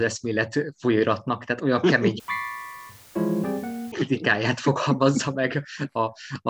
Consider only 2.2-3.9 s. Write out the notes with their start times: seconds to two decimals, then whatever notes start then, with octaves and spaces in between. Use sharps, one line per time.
2.28 B5 C#6 D6 A6 B6 C7
3.15 E3 F3 G#3 E4 F4 C#5
3.43 G3 C4 G4 G#4 D5 G5
3.63 A#3 F#5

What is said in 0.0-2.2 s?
eszmélet folyóiratnak, tehát olyan kemény